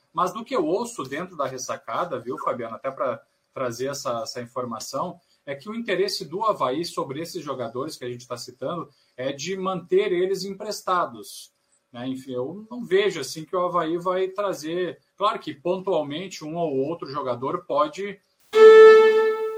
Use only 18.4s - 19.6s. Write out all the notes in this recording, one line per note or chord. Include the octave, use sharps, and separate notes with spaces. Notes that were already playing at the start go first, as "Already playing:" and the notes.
A4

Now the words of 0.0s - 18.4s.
Mas do que eu ouço dentro da ressacada, viu, Fabiano, até para trazer essa, essa informação, é que o interesse do Havaí sobre esses jogadores que a gente está citando é de manter eles emprestados. Né? Enfim, eu não vejo assim que o Havaí vai trazer. Claro que pontualmente um ou outro jogador pode